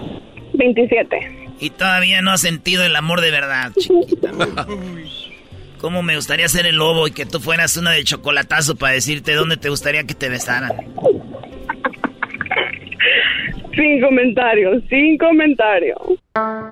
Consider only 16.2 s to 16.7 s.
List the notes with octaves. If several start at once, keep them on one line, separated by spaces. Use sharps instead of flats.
A3